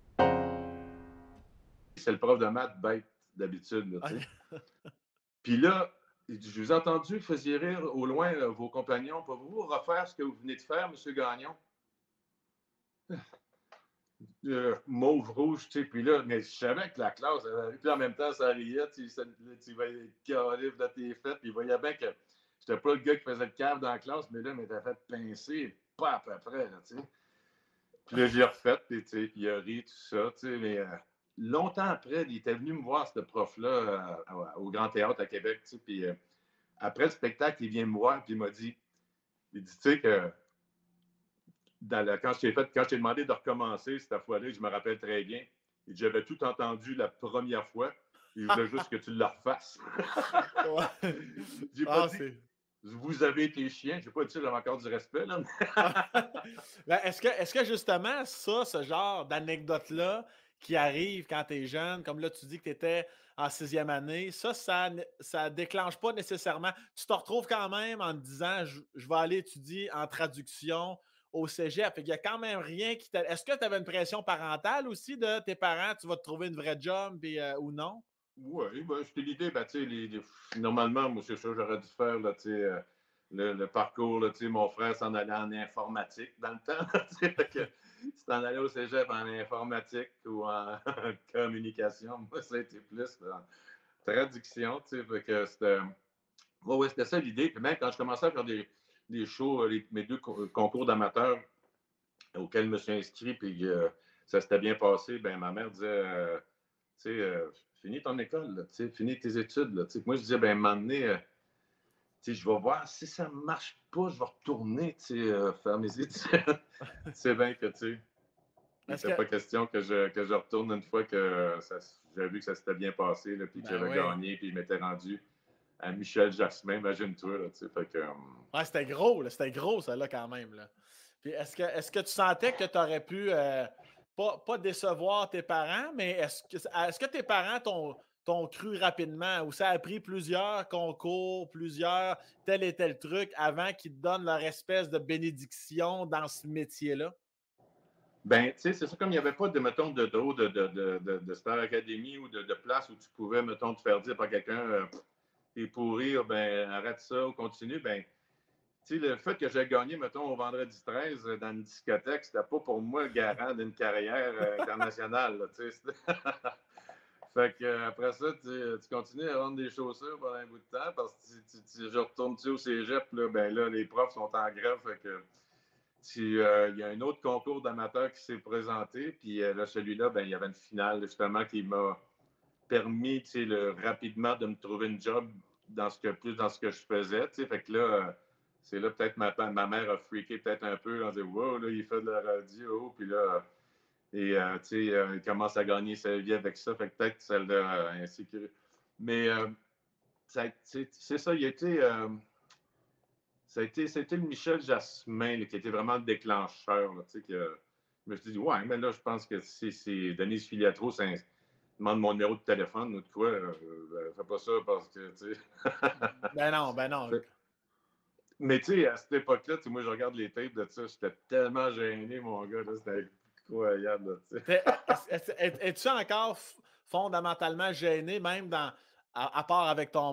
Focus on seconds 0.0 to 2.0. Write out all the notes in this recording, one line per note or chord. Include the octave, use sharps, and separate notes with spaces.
F2 C#3 C5 D5 F#5 A#5